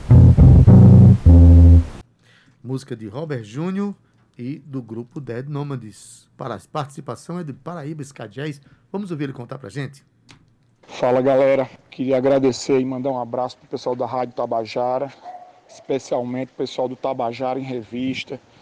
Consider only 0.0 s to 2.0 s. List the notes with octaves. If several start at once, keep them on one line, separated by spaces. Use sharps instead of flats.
F2 B2
B1 F2 C3
G2 B2 F#3 G3
E2 C4